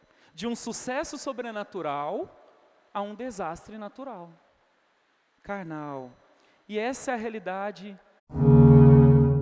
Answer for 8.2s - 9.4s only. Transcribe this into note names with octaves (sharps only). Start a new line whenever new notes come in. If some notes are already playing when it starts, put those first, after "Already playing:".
D#2 C#3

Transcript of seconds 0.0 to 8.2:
de um sucesso sobrenatural a um desastre natural, carnal. E essa é a realidade